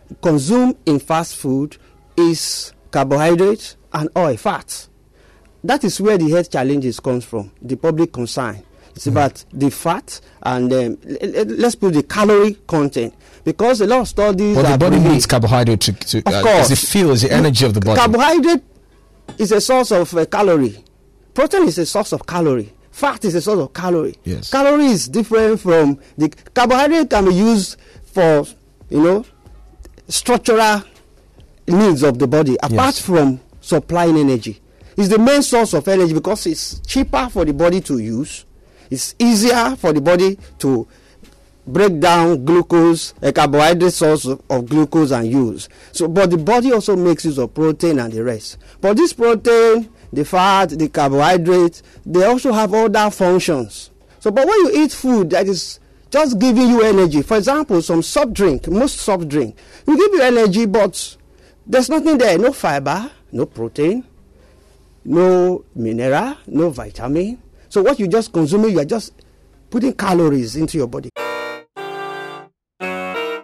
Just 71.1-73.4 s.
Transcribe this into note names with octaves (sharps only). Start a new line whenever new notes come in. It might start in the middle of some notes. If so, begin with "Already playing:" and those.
B2 D#4 A#4 B4 D5
D3 F3 G4
F#2 F#3
G3 D#4 E4 A#4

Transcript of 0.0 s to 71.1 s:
consume in fast food is carbohydrate and oil, fats that is where the health challenges comes from the public concern it's about the fat and um, let's put the calorie content because a lot of studies But the body needs carbohydrate to, to Of uh, course. fuel, is the energy of the body. carbohydrate is a source of uh, calorie protein is a source of calorie fat is a source of calorie Yes. calorie is different from the carbohydrate can be used for you know structural needs of the body apart Yes. from supplying energy it's the main source of energy because it's cheaper for the body to use it's easier for the body to break down glucose a carbohydrate source of, of glucose and use. So but the body also makes use of protein and the rest. But this protein the fat the carbohydrate they also have other functions. So but when you eat food that is just giving you energy for example some soft drink most soft drink will give you energy but there's nothing there. No fiber no protein no mineral no vitamin so what you just consuming you are just putting calories into your body.